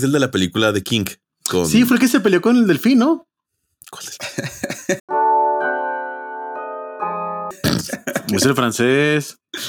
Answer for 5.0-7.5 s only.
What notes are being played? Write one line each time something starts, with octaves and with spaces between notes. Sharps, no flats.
A3 D4 F#4
C4 E5 F#5 G5
D#5
F3 G#3 G#5 D#6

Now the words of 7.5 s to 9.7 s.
Es el francés.